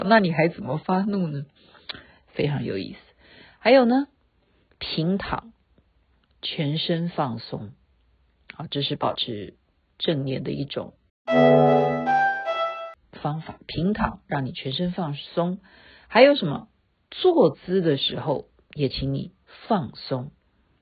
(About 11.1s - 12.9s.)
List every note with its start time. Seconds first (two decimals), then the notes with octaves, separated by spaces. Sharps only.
11.27 E2 D3 B3 E5
11.67 E5
12.06 G5
12.46 E5